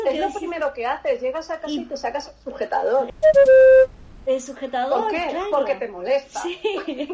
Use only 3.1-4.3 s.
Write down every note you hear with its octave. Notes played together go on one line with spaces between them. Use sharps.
D#5
C#5
C5